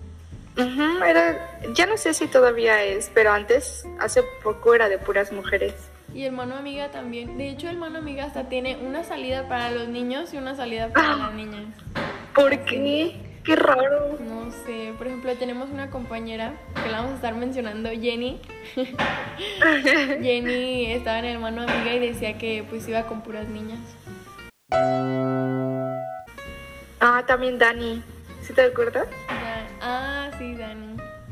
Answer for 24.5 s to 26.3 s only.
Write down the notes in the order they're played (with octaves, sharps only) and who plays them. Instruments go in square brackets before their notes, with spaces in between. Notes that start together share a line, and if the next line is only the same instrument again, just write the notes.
[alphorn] C3 [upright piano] E5 F#5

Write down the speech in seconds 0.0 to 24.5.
era, ya no sé si todavía es, pero antes, hace poco era de puras mujeres. Y el mano amiga también. De hecho, el mano amiga hasta tiene una salida para los niños y una salida para las niñas. ¿Por qué? Qué raro. No sé. Por ejemplo, tenemos una compañera que la vamos a estar mencionando, Jenny. Jenny estaba en el mano amiga y decía que pues iba con puras niñas.